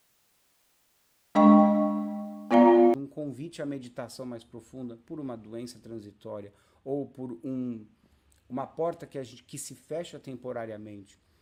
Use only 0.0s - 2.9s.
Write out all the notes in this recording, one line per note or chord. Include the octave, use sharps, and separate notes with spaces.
G#3 D4 D#5 G5 C#6
B3 F4 D5 F5 A#5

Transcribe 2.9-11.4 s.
um convite à meditação mais profunda por uma doença transitória ou por um, uma porta que, gente, que se fecha temporariamente.